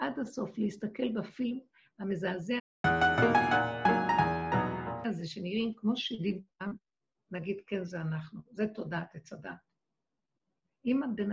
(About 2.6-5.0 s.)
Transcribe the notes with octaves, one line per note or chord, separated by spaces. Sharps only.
E2 F#5
F#5
B2 A#3 F#5
G#5
A#2 F#5
F#3 A#3 G#5
A#5
E2 G#5
B2 F#3 B3 A#5
A#2